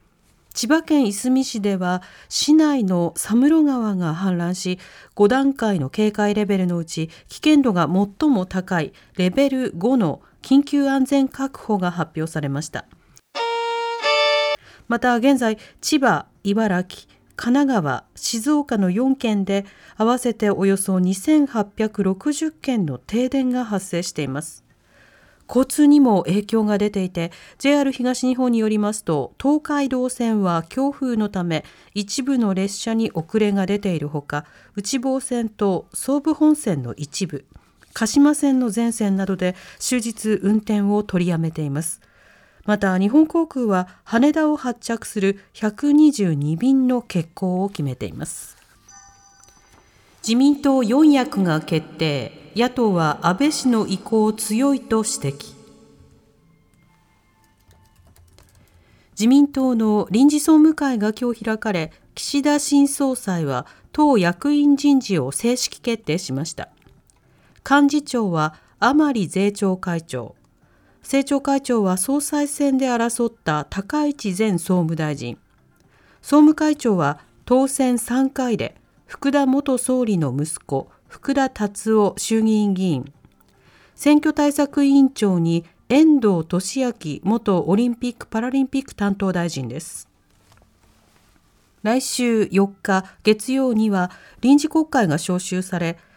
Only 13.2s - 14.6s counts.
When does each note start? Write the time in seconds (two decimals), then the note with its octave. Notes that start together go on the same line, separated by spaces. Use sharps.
13.35 A#4
14.01 A4 D5